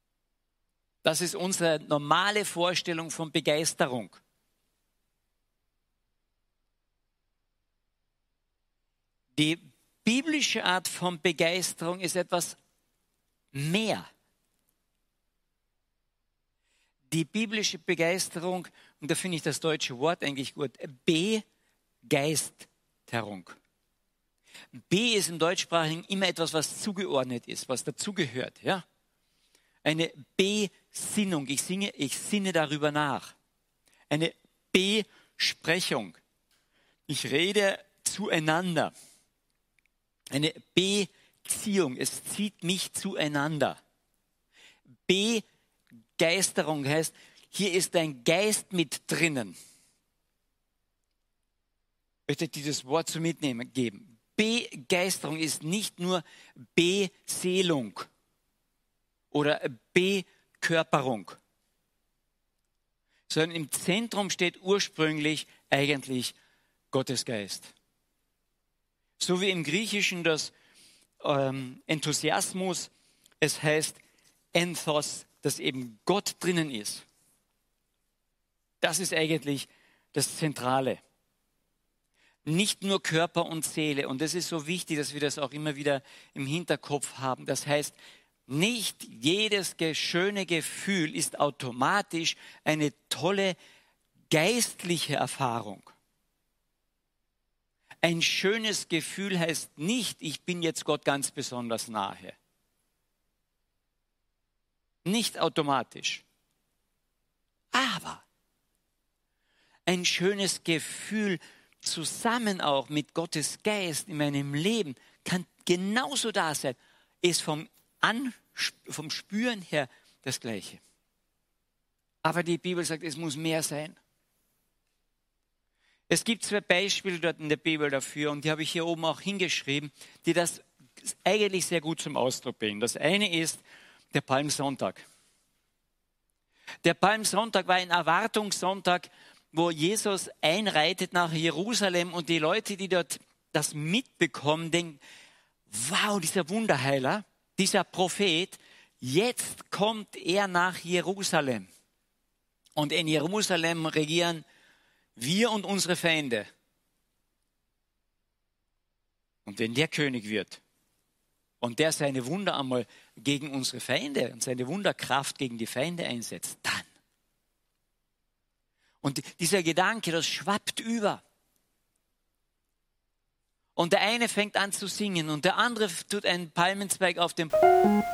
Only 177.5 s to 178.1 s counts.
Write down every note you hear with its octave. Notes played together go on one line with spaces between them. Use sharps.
D#5
F#4 F5
G#3